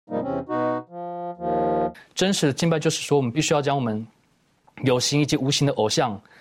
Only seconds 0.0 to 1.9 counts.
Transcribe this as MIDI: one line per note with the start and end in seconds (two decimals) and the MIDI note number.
0.10 0.20 44
0.10 0.20 48
0.10 0.20 53
0.10 0.20 55
0.10 0.20 58
0.10 0.20 63
0.22 0.39 40
0.22 0.39 48
0.22 0.39 60
0.22 0.39 61
0.49 0.78 47
0.49 0.78 63
0.49 0.78 66
0.89 1.31 53
1.37 1.86 39
1.37 1.86 53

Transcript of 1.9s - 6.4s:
真实的敬拜就是说，我们必须要将我们有形以及无形的偶像